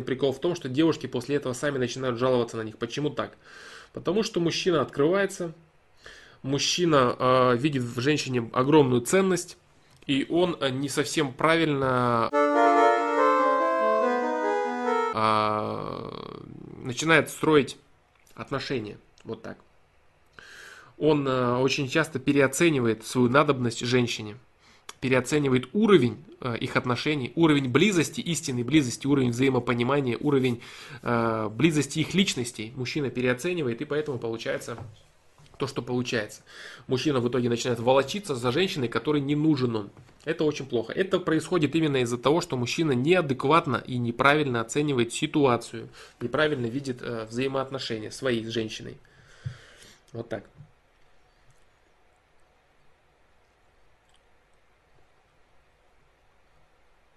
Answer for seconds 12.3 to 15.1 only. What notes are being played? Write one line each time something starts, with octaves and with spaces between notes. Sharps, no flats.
D4 A4
F4 A#4
A4
A4 A#4
D4
A4 C5
C#4
E4
A3
B3 B4
D#4
G#4
B3
A4 A#4